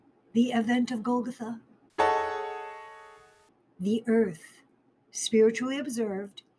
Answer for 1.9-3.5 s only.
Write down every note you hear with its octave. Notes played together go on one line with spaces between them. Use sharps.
G#4 A4 C#5 D#5 F#5 A5